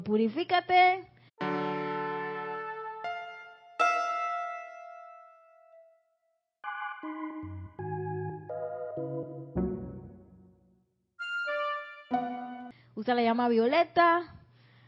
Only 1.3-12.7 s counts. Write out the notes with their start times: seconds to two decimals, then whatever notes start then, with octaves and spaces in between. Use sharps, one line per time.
1.41 D3 F#3 A4
3.04 F5
3.80 E5 F5
6.64 G#5 C6 D6 F#6
7.03 D#4 B5 C6
7.43 F#2
7.79 G#2 D#3 F#4 G#5
8.49 B4 D#5 F5
8.97 C#3 E4 B4
9.55 C2 F#2 A#2 F#3
11.21 F6
11.47 D5
12.11 B3 F#5